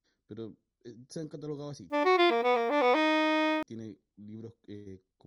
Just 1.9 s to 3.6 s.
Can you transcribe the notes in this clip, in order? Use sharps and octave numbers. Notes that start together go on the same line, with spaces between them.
D4
F#4
F4
A#3
B3
A#3
D4
B3
D#4